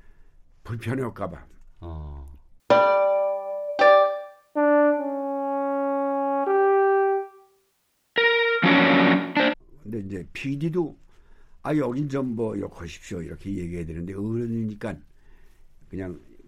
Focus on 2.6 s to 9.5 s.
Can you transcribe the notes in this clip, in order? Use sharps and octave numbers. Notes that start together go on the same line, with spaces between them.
G3 D5
G4 D5
D4
C#4
G4
A#4
F3 F#3 A#3 C#4 D4 C#5
D4 C5